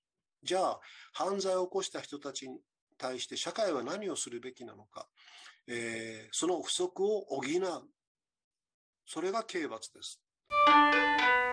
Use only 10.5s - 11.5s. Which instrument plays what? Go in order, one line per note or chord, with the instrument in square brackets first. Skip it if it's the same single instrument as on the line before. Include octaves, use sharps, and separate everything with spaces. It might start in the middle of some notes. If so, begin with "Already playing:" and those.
Already playing: [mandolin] D5
D4
B4
B3